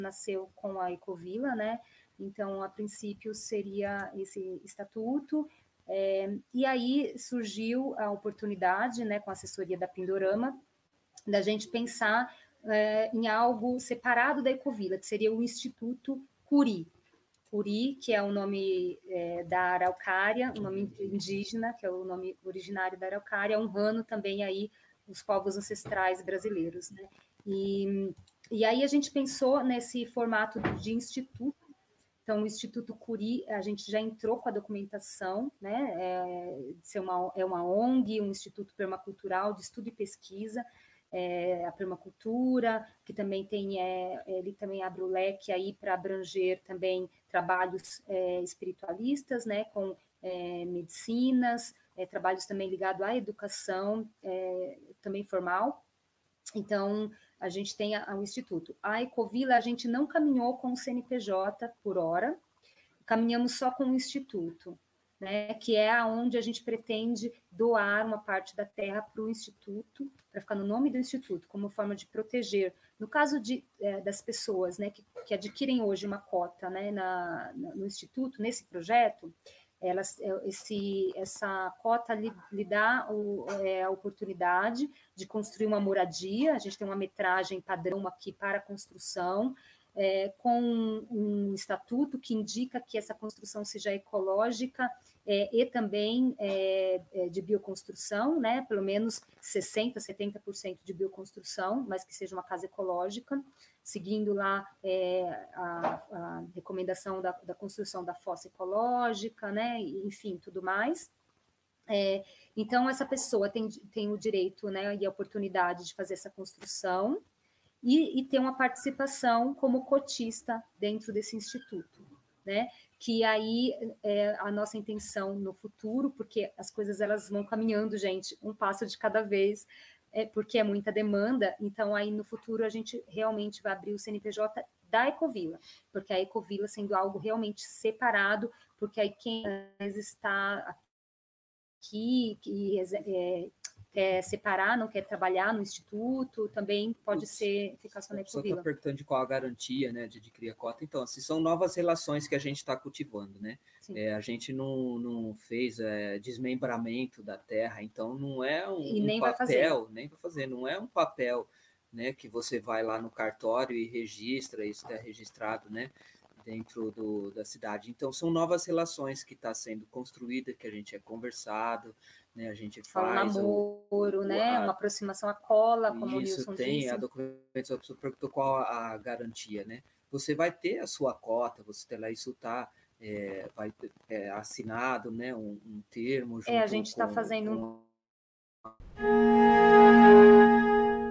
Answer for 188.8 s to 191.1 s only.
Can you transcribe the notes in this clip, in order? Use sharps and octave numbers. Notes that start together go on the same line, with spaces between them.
A#3 G#4